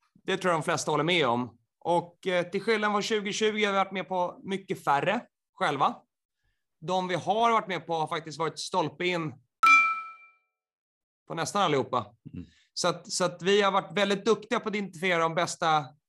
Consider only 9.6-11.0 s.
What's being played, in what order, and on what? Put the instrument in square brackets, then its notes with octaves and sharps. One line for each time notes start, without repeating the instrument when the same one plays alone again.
[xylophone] E6 D7